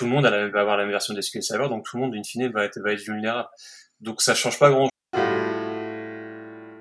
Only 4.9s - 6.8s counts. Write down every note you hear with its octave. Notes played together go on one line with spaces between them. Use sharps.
A2 G3 F4 F#4